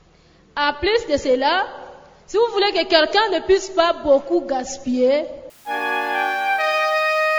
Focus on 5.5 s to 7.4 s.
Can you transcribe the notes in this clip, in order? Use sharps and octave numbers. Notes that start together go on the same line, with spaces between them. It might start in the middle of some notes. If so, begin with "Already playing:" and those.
A#3 D4 F#4 G#5
G5
D#5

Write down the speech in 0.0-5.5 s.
En plus de cela, si vous voulez que quelqu'un ne puisse pas beaucoup gaspiller,